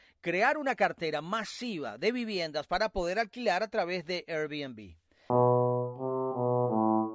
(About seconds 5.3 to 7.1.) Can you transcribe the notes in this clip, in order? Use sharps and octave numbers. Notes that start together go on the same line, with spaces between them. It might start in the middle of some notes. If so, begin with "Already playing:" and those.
Already playing: B2
C3
B2
A2